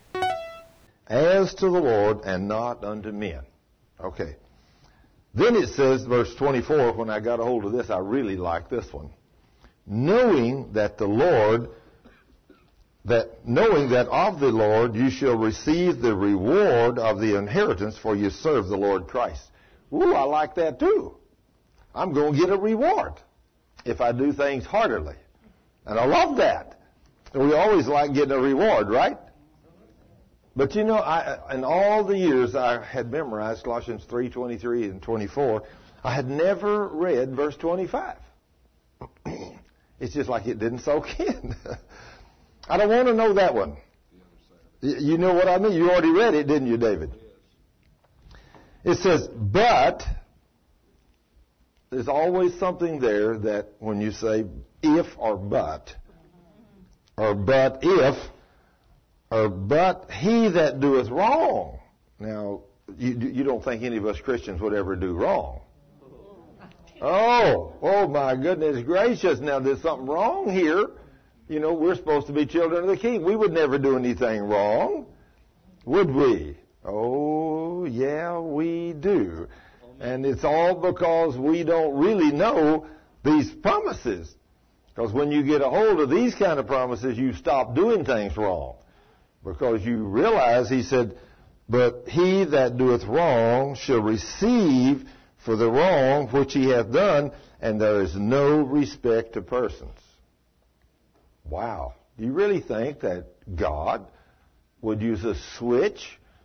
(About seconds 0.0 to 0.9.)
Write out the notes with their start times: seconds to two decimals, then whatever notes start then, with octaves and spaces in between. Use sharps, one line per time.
0.15 F#4
0.22 F#5
0.30 E5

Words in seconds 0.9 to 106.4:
as to the Lord and not unto men. Okay. Then it says, verse 24, when I got a hold of this, I really like this one. Knowing that the Lord, that, knowing that of the Lord you shall receive the reward of the inheritance for you serve the Lord Christ. Ooh, I like that too. I'm going to get a reward if I do things heartily. And I love that. And we always like getting a reward, right? But you know, I, in all the years I had memorized Colossians 3, 23 and 24, I had never read verse 25. it's just like it didn't soak in. I don't want to know that one. You know what I mean? You already read it, didn't you, David? It says, but, there's always something there that when you say if or but, or but if, or but he that doeth wrong. Now, you, you don't think any of us Christians would ever do wrong. Oh, oh my goodness gracious. Now there's something wrong here. You know, we're supposed to be children of the king. We would never do anything wrong. Would we? Oh, yeah, we do. And it's all because we don't really know these promises. Because when you get a hold of these kind of promises, you stop doing things wrong because you realize he said, but he that doeth wrong shall receive for the wrong which he hath done, and there is no respect to persons. Wow. Do you really think that God would use a switch